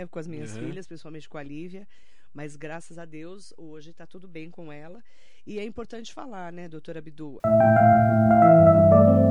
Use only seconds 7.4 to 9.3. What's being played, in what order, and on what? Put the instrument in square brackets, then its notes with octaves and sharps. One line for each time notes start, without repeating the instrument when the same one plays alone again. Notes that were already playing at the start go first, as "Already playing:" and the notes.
[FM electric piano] A2 E5
A2 G5
A2 F5
A2
A2
A2 F5
E3 E5
G2
E5
G2
A3 D5
C4